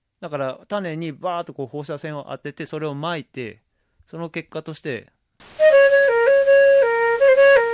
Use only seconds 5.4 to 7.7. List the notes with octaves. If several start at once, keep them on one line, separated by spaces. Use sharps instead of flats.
D#5
C#5
C#5
A#4
C#5
C#5
A#4
C#5
C5
C#5
A#4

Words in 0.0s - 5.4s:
だから種にバーッとこう放射線を当ててそれを撒いてその結果として